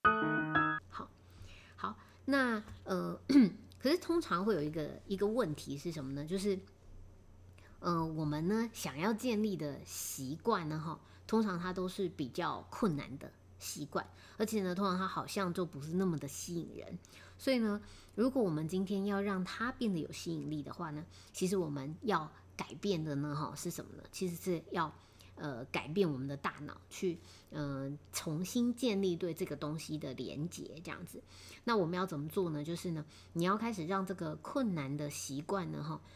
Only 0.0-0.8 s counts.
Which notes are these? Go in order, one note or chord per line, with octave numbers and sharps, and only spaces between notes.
A3 D#6 F#6
D#3
D#3
D#3 E6 G#6